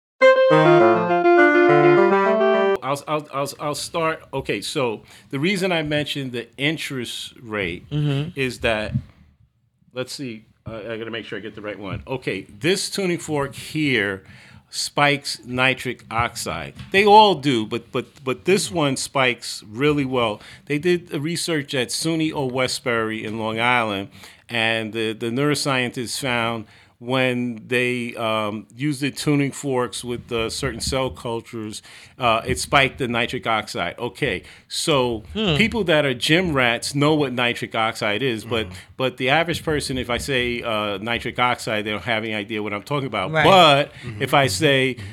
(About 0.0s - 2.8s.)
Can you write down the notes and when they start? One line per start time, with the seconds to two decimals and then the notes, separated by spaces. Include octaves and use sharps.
0.22 C5
0.35 C5
0.51 D#3
0.65 F4
0.79 A2
0.94 F3
1.08 F4
1.23 F4
1.38 D4
1.53 F4
1.68 D3
1.82 F4
1.96 G3
2.11 G3
2.26 A3
2.41 G4
2.54 G3